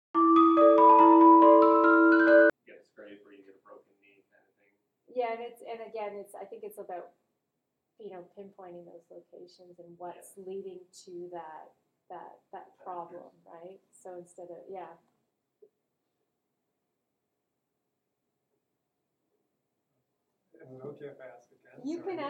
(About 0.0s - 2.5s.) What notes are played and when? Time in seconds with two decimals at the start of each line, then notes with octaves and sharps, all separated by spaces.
0.14 E4 D6
0.36 D#6
0.57 A4 D5 D#6
0.78 B5
0.89 A5
0.99 E4 A#5
1.21 B5
1.42 A4 D5 C6
1.62 E6
1.84 E4 F6
2.12 F#6
2.20 G6
2.27 A4 D5 F#6